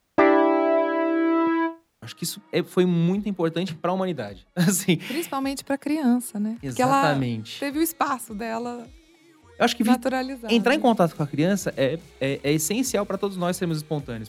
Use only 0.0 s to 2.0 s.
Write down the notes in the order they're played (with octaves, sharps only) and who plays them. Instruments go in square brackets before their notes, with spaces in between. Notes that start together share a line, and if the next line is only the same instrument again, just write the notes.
[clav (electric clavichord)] D4 G4 [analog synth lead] E4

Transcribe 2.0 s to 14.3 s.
Acho que isso é- foi muito importante para a humanidade. Assim, Principalmente pra criança, né? Porque ela exatamente. teve o espaço dela Eu acho que vi- entrar em contato com a criança é, é, é essencial para todos nós sermos espontâneos.